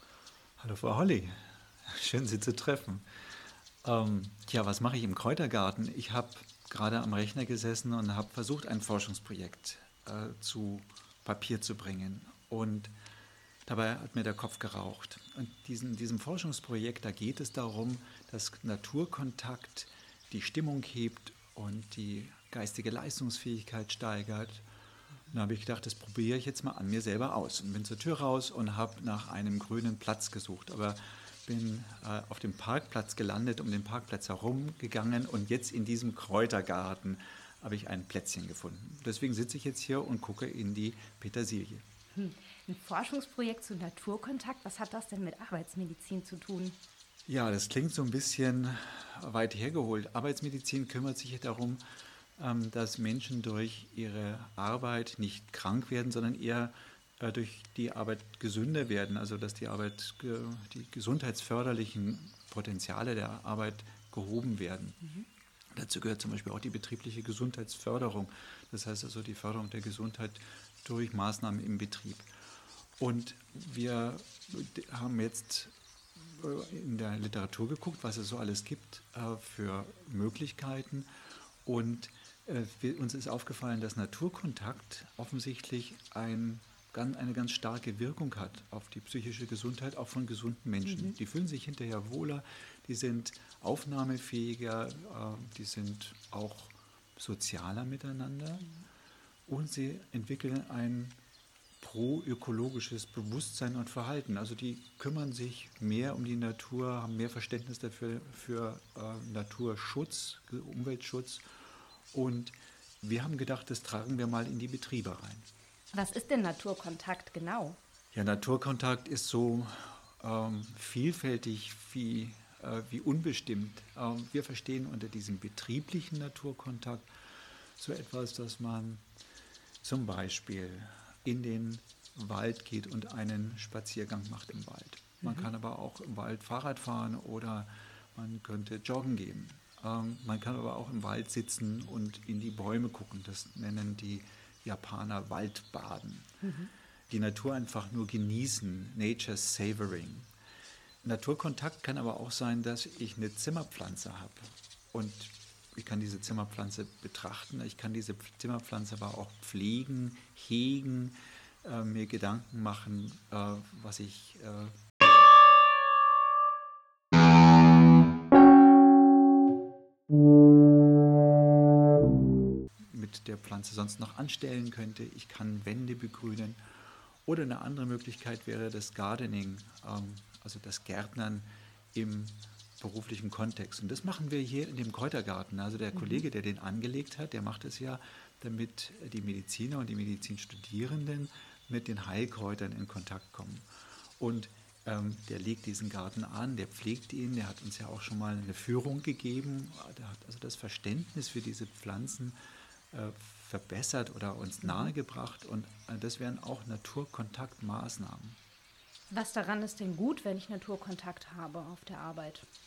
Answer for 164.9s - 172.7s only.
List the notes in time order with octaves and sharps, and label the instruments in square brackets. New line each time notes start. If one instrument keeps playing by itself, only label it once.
[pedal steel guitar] C#5 D5
[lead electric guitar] E2
[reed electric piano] C#4 F#4 C#5 G5
[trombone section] D3
C2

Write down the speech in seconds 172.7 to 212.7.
mit der Pflanze sonst noch anstellen könnte. Ich kann Wände begrünen. Oder eine andere Möglichkeit wäre das Gardening, ähm, also das Gärtnern im beruflichen Kontext. Und das machen wir hier in dem Kräutergarten. Also der mhm. Kollege, der den angelegt hat, der macht es ja, damit die Mediziner und die Medizinstudierenden mit den Heilkräutern in Kontakt kommen. Und ähm, der legt diesen Garten an, der pflegt ihn, der hat uns ja auch schon mal eine Führung gegeben, der hat also das Verständnis für diese Pflanzen äh, verbessert oder uns mhm. nahegebracht und äh, das wären auch Naturkontaktmaßnahmen. Was daran ist denn gut, wenn ich Naturkontakt habe auf der Arbeit?